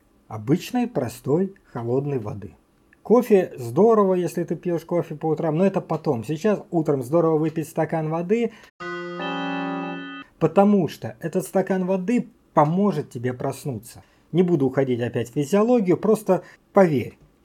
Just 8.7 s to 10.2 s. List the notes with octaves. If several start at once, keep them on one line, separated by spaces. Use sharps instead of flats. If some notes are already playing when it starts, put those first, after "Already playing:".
F3 D#6 F#6 B6
G3 C#4 A6 E7 G7